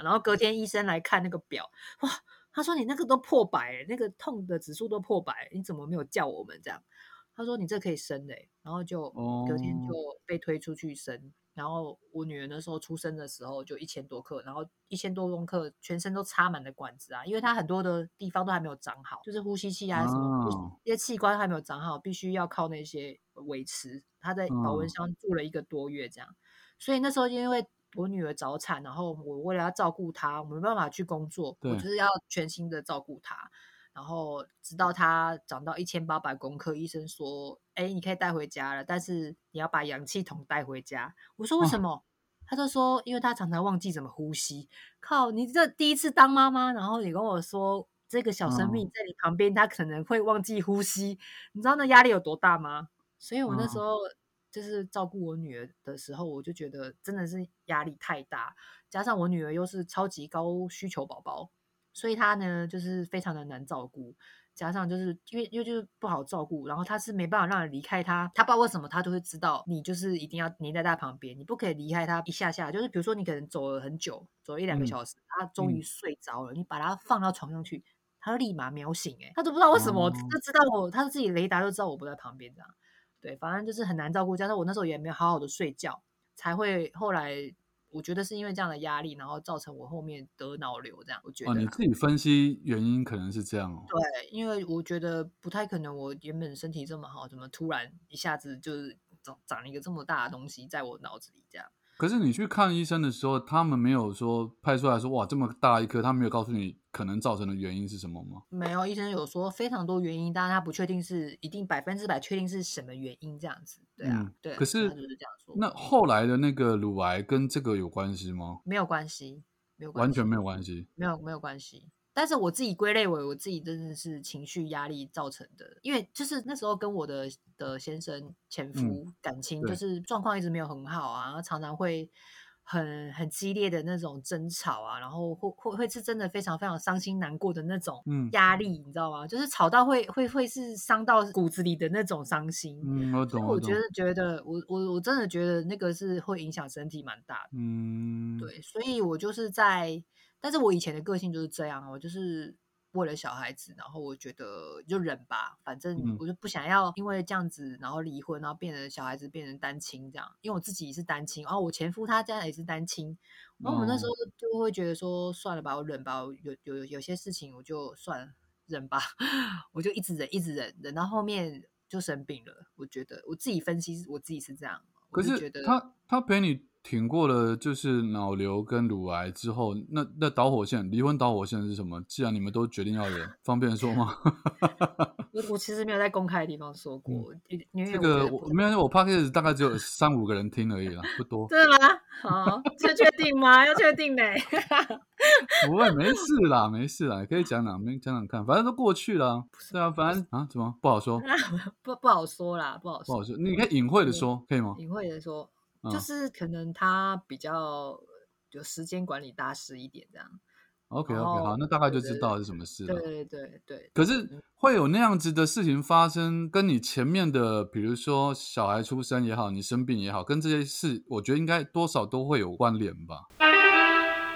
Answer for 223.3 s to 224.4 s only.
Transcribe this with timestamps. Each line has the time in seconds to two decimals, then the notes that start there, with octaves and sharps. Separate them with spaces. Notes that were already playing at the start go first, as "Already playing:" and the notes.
223.41 D#4
223.52 G4
223.63 G4
223.74 E4